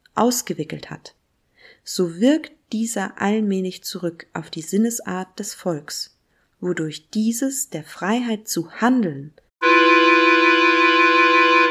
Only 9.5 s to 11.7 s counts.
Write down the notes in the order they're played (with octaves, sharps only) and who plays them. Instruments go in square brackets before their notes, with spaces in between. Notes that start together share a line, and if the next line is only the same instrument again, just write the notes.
[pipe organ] E4 F4 B4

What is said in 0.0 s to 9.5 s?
ausgewickelt hat, so wirkt dieser allmählich zurück auf die Sinnesart des Volks, wodurch dieses der Freiheit zu handeln